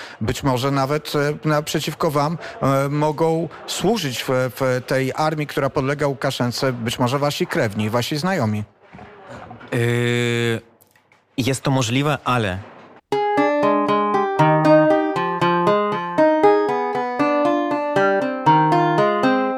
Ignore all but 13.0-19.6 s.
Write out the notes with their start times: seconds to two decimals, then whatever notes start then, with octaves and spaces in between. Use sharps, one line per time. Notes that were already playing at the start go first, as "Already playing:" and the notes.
13.12 G#4
13.37 D4
13.63 G#3
13.88 G#3
14.14 G4
14.39 D#3
14.65 D#4
14.90 G4
15.16 F3
15.41 F3
15.67 G#3
15.92 F3
16.18 D#4
16.43 G#4
16.68 B3
16.95 B3
17.19 D4
17.45 F4
17.71 D4
17.96 G3
18.21 C4
18.46 D#3
18.72 F4
18.98 G#3
19.23 C4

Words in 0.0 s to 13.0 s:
być może nawet naprzeciwko wam mogą służyć w, w tej armii, która podlega Łukaszence, być może wasi krewni, wasi znajomi. Yy, Jest to możliwe, ale